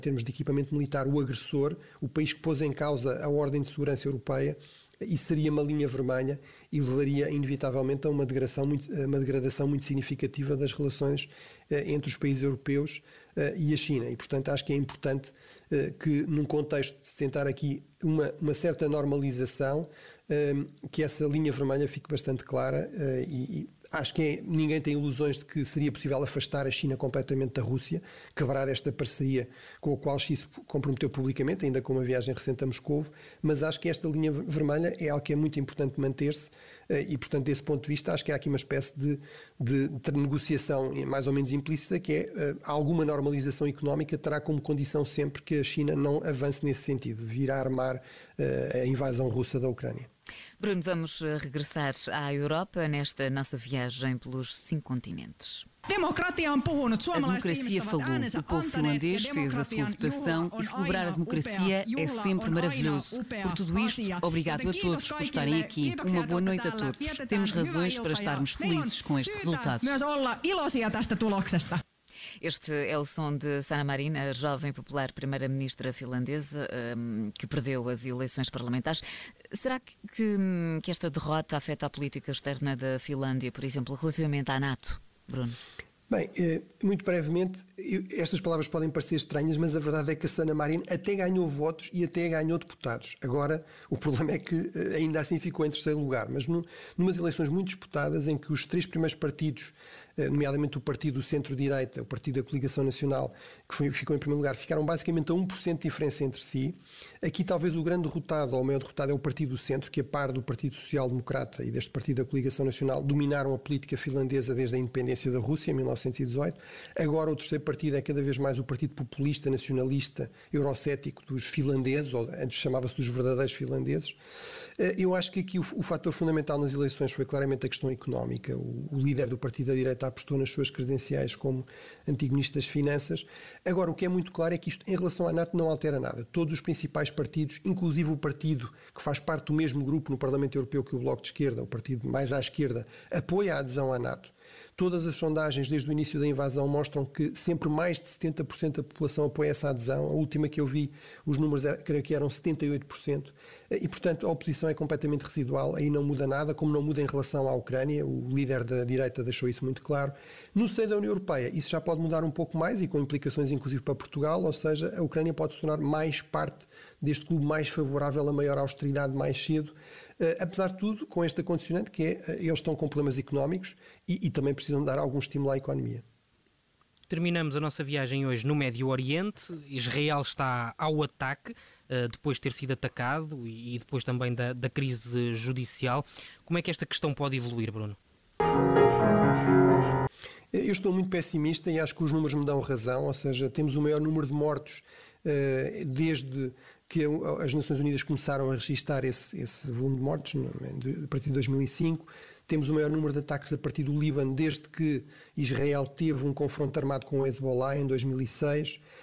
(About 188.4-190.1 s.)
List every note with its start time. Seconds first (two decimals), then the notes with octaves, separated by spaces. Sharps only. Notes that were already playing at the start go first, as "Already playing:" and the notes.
Already playing: E2 G#4 A#4
188.53 C#3 F#3 B3
188.76 B1 G#4 A#4
189.00 A2 E3 G#3
189.22 C#2
189.46 C#3 F#3
189.68 F1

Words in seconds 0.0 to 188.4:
termos de equipamento militar, o agressor, o país que pôs em causa a ordem de segurança europeia, isso seria uma linha vermelha e levaria inevitavelmente a uma degradação muito, uma degradação muito significativa das relações eh, entre os países europeus eh, e a China. E, portanto, acho que é importante eh, que, num contexto de tentar aqui uma, uma certa normalização, que essa linha vermelha fique bastante clara e, e acho que é, ninguém tem ilusões de que seria possível afastar a China completamente da Rússia, quebrar esta parceria com a qual Xi se comprometeu publicamente, ainda com uma viagem recente a Moscou, mas acho que esta linha vermelha é algo que é muito importante manter-se e, portanto, desse ponto de vista, acho que há aqui uma espécie de, de, de negociação mais ou menos implícita, que é uh, alguma normalização económica terá como condição sempre que a China não avance nesse sentido, de vir a armar a invasão russa da Ucrânia. Bruno, vamos eh, regressar à Europa nesta nossa viagem pelos cinco continentes. A democracia falou. O povo finlandês fez a sua votação e celebrar a democracia é sempre maravilhoso. Por tudo isto, obrigado a todos por estarem aqui. Uma boa noite a todos. Temos razões para estarmos felizes com este resultado. Este é o som de Sana Marina, a jovem popular primeira-ministra finlandesa hum, que perdeu as eleições parlamentares. Será que, que esta derrota afeta a política externa da Finlândia, por exemplo, relativamente à NATO, Bruno? Bem, eh, muito brevemente, estas palavras podem parecer estranhas, mas a verdade é que a Sana Marina até ganhou votos e até ganhou deputados. Agora, o problema é que eh, ainda assim ficou em terceiro lugar, mas numas eleições muito disputadas em que os três primeiros partidos eh, nomeadamente o partido centro-direita, o partido da Coligação Nacional, que foi, ficou em primeiro lugar, ficaram basicamente a 1% de diferença entre si. Aqui talvez o grande derrotado, ou o maior derrotado, é o Partido do Centro, que a par do Partido Social Democrata e deste partido da Coligação Nacional, dominaram a política finlandesa desde a independência da Rússia, em 1918. Agora o terceiro partido é cada vez mais o Partido Populista, Nacionalista, Eurocético dos finlandeses, ou antes chamava-se dos verdadeiros finlandeses. Eh, eu acho que aqui o, o fator fundamental nas eleições foi claramente a questão económica. O, o líder do Partido da Direita apostou nas suas credenciais como antigo Ministro das Finanças. Agora, o que é muito claro é que isto, em relação à NATO, não altera nada. Todos os principais partidos, inclusive o partido que faz parte do mesmo grupo no Parlamento Europeu que o Bloco de Esquerda, o partido mais à esquerda, apoia a adesão à NATO. Todas as sondagens desde o início da invasão mostram que sempre mais de 70% da população apoia essa adesão. A última que eu vi, os números é, creio que eram 78%. E, portanto, a oposição é completamente residual, aí não muda nada, como não muda em relação à Ucrânia. O líder da direita deixou isso muito claro. No seio da União Europeia, isso já pode mudar um pouco mais e com implicações inclusive para Portugal, ou seja, a Ucrânia pode se tornar mais parte deste clube mais favorável a maior austeridade mais cedo. Uh, apesar de tudo, com este condicionante que é, uh, eles estão com problemas económicos e, e também precisam dar algum estímulo à economia. Terminamos a nossa viagem hoje no Médio Oriente. Israel está ao ataque, uh, depois de ter sido atacado e, depois também da, da crise judicial. Como é que esta questão pode evoluir, Bruno?